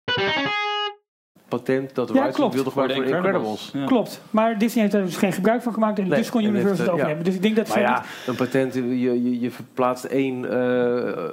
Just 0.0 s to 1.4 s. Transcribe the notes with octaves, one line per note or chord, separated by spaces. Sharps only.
B4
G3
D#4
C#4
G#4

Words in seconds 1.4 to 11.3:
patent, dat Ja, klopt. wilde gebruiken voor Incredibles. Incredibles. Ja. Klopt. Maar Disney heeft er dus geen gebruik van gemaakt. En Nee, dus kon Universal het overnemen. ja. Dus ik denk dat Maar ja, een patent, je, je, je verplaatst één eh,